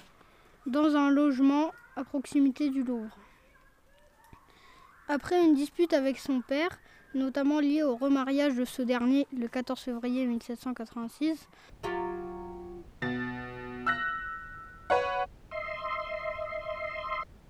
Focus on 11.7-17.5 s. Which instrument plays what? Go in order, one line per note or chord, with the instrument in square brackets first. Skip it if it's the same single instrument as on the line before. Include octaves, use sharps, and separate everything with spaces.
[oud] F#3 F4 G4
[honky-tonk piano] B2 A6
E6 F#6 A#6
B4 C#5 F#5
[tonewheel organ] D#5 E5 C6